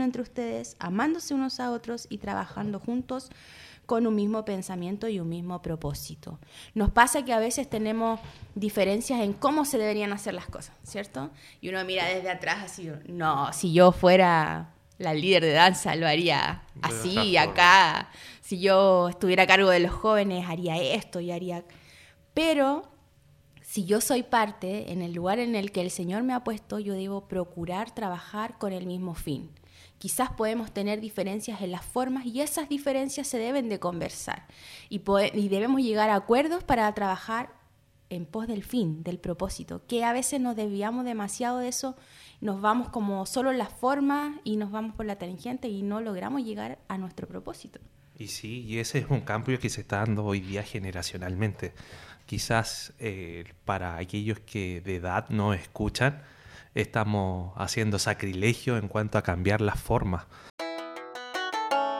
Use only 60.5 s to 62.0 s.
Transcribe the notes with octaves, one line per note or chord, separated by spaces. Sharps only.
E3 E4
B3
B2
B3
D#3 F#4
D#3 A4
A3 C#4